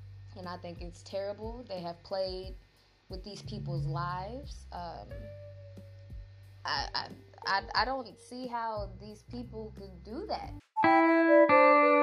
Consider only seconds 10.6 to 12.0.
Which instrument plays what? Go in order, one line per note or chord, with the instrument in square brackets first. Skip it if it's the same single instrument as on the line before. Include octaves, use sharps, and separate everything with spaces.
[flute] A5
[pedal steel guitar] E4 [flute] G5
[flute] E5
D5
[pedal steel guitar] D4 [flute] C5
[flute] B4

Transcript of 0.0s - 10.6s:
And I think it's terrible. They have played with these people's lives. Um, I, I, I, I don't see how these people could do that.